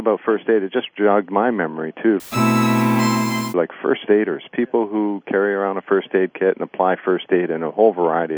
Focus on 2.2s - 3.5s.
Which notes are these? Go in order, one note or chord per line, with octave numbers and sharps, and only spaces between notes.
B2 A3 C4 E4 E6
C6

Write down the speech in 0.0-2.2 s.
about first aid. It just jogged my memory too.